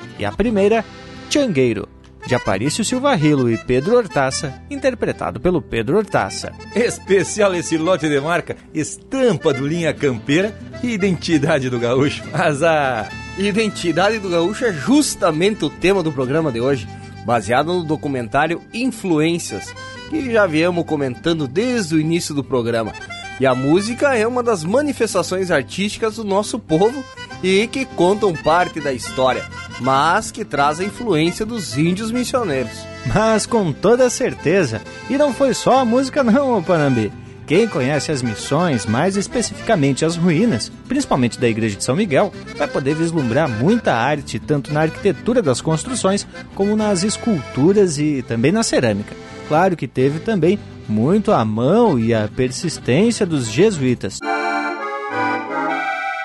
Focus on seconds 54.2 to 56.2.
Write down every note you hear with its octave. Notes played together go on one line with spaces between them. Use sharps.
A3 D4 F4 G5 F6
G#4 C#5
A2 B3 D4 B4 G5 B5
E3 C#4 D#4 G#4
E5 F#5 G5